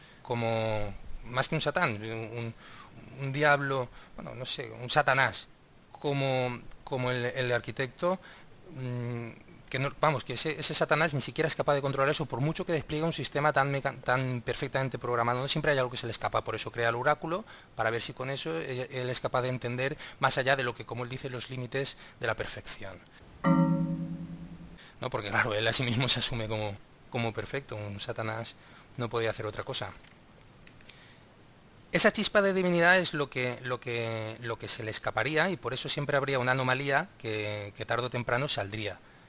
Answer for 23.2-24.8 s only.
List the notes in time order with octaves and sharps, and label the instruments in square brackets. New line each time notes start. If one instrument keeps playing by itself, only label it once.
[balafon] E3 F3 G3 C4 D#4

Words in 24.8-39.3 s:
¿no? Porque claro, él a sí mismo se asume como, perfecto, un Satanás no podía hacer otra cosa. Esa chispa de divinidad es lo que, se le escaparía y por eso siempre habría una anomalía que tarde o temprano saldría